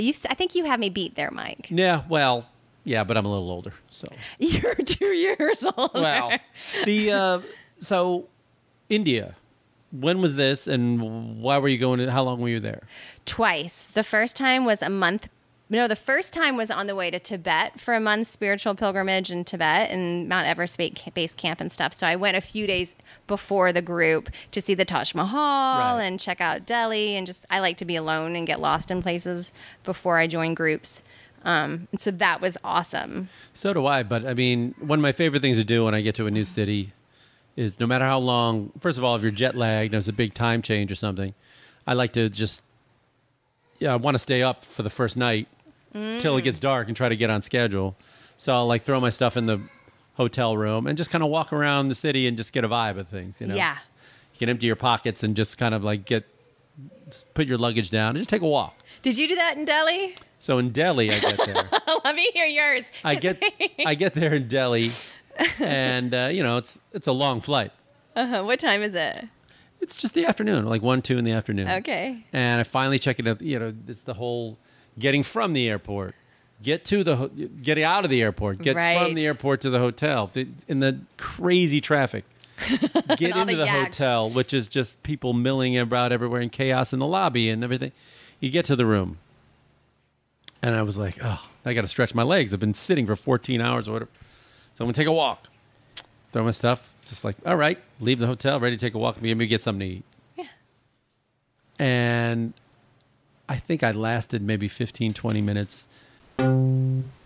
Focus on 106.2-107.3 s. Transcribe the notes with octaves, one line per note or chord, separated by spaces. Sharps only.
C3